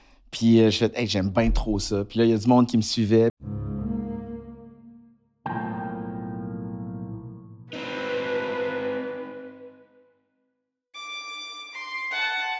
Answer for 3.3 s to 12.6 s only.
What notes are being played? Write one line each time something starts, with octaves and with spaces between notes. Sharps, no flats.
C#2 G#2
A#3
B1 A2 F3 A#3 G5
C4 D#4 B4
D6
C6
F#5 A5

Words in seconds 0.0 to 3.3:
Puis euh, je fais, hey, j'aime bien trop ça. Puis là, il y a du monde qui me suivait.